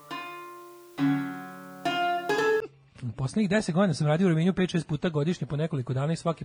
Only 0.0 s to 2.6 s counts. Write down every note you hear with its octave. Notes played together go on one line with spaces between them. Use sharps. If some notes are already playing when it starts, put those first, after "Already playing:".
Already playing: D3
F4
D3 F#3 C#4
F4
G#4
A4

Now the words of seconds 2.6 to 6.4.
Poslednjih 10 godina sam radio u Rovinju 5-6 puta godišnje po nekoliko dana i svaki